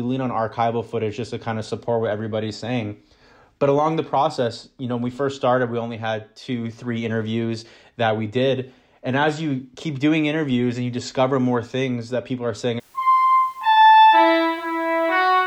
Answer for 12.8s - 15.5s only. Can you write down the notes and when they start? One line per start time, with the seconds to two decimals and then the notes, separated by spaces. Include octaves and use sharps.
12.96 C6
13.62 A5
14.13 E4
14.58 E4
15.08 F#4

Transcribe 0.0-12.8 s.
lean on archival footage just to kind of support what everybody's saying. But along the process, you know, when we first started, we only had two, three interviews that we did. And as you keep doing interviews and you discover more things that people are saying